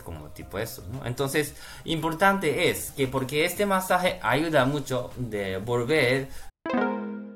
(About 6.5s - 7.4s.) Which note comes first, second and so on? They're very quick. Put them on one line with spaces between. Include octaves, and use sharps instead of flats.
E4 C5 B3 G#3 A#4